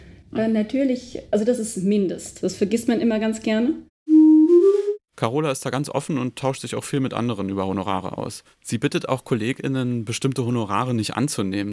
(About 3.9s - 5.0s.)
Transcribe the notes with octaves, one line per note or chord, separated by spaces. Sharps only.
D#4
F4
G4
G#4